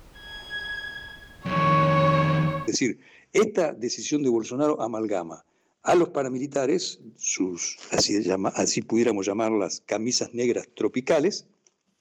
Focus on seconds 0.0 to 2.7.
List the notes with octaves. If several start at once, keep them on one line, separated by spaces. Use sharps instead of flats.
G#6
F2 D#3 C#5